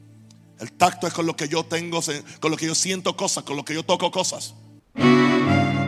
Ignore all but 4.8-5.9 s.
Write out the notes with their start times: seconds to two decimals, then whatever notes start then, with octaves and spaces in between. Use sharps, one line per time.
4.98 C#3 B3 D4 E4 F#4
5.48 G2 C#3 F5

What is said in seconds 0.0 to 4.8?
El tacto es con lo que yo tengo, con lo que yo siento cosas, con lo que yo toco cosas,